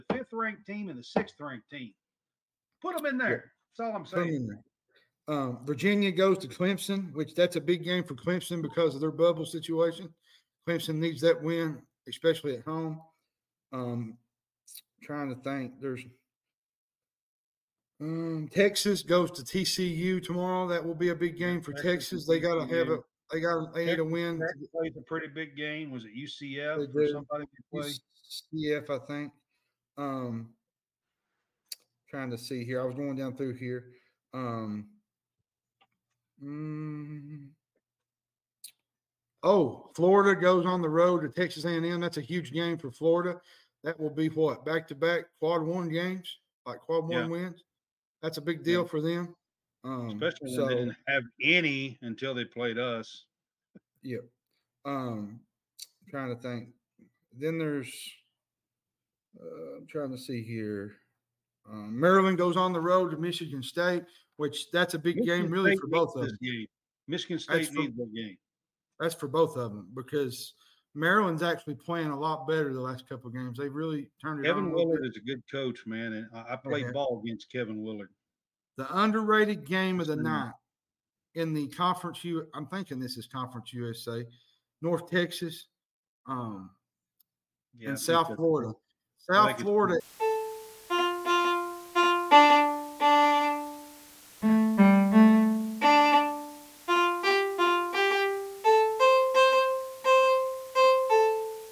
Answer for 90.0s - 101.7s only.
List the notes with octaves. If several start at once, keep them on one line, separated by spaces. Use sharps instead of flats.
A4
F4
F4
F4
D4
D4
A3
G3
A3
D4
F4
G4
F4
G4
A4
C5
C5
C5
C5
A4